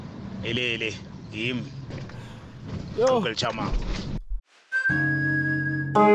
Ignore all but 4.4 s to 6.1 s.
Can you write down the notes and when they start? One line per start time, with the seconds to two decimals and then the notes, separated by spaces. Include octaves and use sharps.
4.73 G6
4.90 C#3 F#3 A3 D#4 G#6
5.95 G#3 D#4 G#4